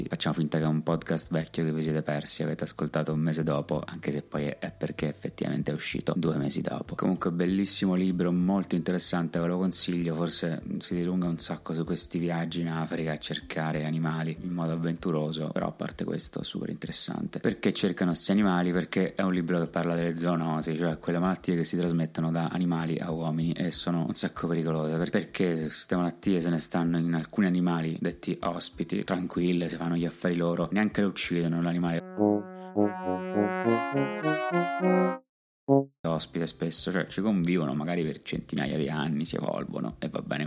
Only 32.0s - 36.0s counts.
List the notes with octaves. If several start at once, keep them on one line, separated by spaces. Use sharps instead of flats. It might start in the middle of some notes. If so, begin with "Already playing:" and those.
Already playing: F#3
G#2
G#2 F#3
F#2
G#2
A#2 C#4 F4
C#3 F3 G#3
D#3 D#4 F#4
F3 C#4 F4
F#3 C4 D#4
C#3